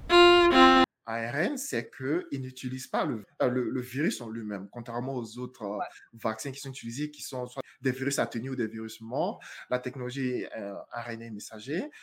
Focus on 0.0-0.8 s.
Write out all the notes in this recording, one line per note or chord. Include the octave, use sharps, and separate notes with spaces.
F4
C4 F4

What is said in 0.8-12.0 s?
ARN, c'est qu'il n'utilise pas le, euh, le, le, virus en lui-même, contrairement aux autres euh, vaccins qui sont utilisés, qui sont soit des virus atténués ou des virus morts. La technologie euh, ARN messager